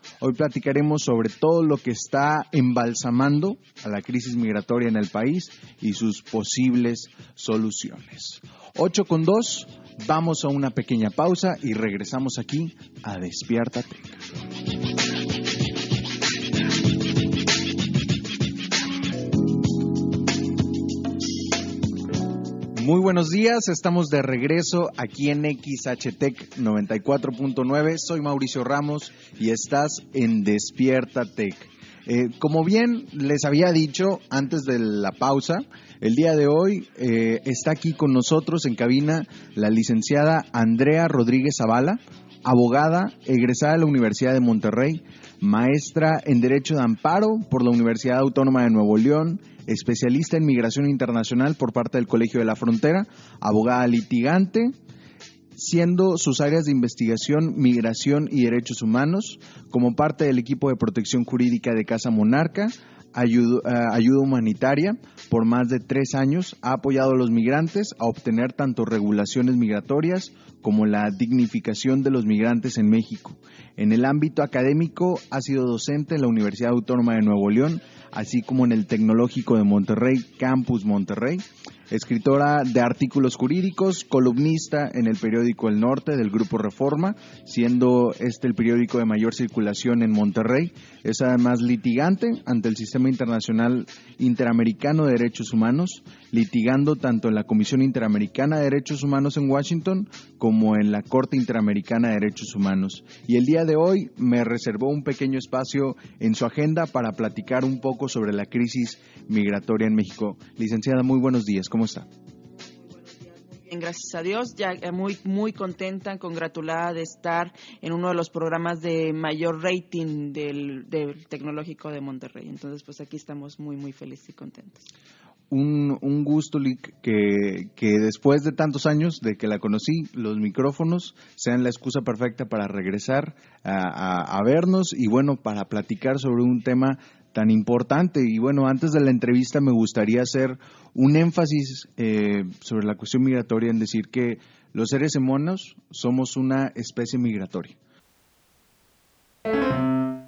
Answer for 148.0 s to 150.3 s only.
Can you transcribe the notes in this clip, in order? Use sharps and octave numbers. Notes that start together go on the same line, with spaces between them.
A3
C#4
C4
C3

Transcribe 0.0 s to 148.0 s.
Hoy platicaremos sobre todo lo que está embalsamando a la crisis migratoria en el país y sus posibles soluciones. 8 con 2, vamos a una pequeña pausa y regresamos aquí a Despiértate. Muy buenos días, estamos de regreso aquí en XHTech 94.9. Soy Mauricio Ramos y estás en Despierta Tech. Eh, como bien les había dicho antes de la pausa, el día de hoy eh, está aquí con nosotros en cabina la licenciada Andrea Rodríguez Zavala, abogada, egresada de la Universidad de Monterrey, maestra en Derecho de Amparo por la Universidad Autónoma de Nuevo León, especialista en migración internacional por parte del Colegio de la Frontera, abogada litigante, siendo sus áreas de investigación migración y derechos humanos, como parte del equipo de protección jurídica de Casa Monarca, ayuda, uh, ayuda, humanitaria por más de tres años, ha apoyado a los migrantes a obtener tanto regulaciones migratorias como la dignificación de los migrantes en México. En el ámbito académico ha sido docente en la Universidad Autónoma de Nuevo León, así como en el Tecnológico de Monterrey, Campus Monterrey. Escritora de artículos jurídicos, columnista en el periódico El Norte del Grupo Reforma, siendo este el periódico de mayor circulación en Monterrey. Es además litigante ante el Sistema Internacional Interamericano de Derechos Humanos, litigando tanto en la Comisión Interamericana de Derechos Humanos en Washington como en la Corte Interamericana de Derechos Humanos. Y el día de hoy me reservó un pequeño espacio en su agenda para platicar un poco sobre la crisis migratoria en México. Licenciada, muy buenos días. ¿Cómo está? Gracias a Dios, ya eh, muy muy contenta, congratulada de estar en uno de los programas de mayor rating del, del tecnológico de Monterrey. Entonces, pues aquí estamos muy muy felices y contentos. Un, un gusto, Lick, que, que después de tantos años de que la conocí, los micrófonos sean la excusa perfecta para regresar a, a- a vernos y bueno, para platicar sobre un tema tan importante. Y bueno, antes de la entrevista me gustaría hacer un énfasis eh, sobre la cuestión migratoria en decir que los seres humanos somos una especie migratoria.